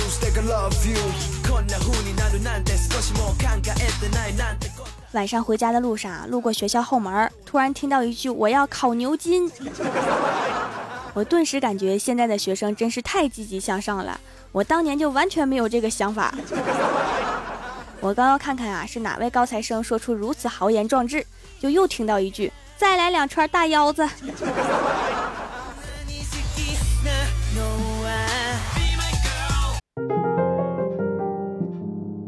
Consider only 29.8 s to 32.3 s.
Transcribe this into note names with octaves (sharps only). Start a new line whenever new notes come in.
C3 A#4
G#4
F3
A#4
F2 C5
F2 C#5
G3 C5
G2 A#4
G2 G4
G3
F3
G#2
G#2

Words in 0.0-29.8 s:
晚上回家的路上，路过学校后门，突然听到一句“我要烤牛筋”，我顿时感觉现在的学生真是太积极向上了。我当年就完全没有这个想法。我刚要看看啊，是哪位高材生说出如此豪言壮志，就又听到一句“再来两串大腰子”。